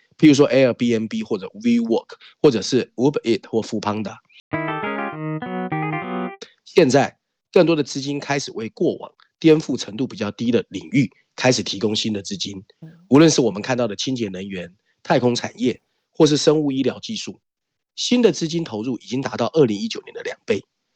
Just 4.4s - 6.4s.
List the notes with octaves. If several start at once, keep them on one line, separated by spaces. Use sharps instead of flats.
D#3 E4
G4 A4
G#3 C#4 G#4 A#4
F4 G4
D#3
F#3 B3
D#3 G4
G#4
F4 G4
F#3 B3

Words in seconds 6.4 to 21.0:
现在更多的资金开始为过往颠覆程度比较低的领域。开始提供新的资金，无论是我们看到的清洁能源、太空产业，或是生物医疗技术，新的资金投入已经达到二零一九年的两倍。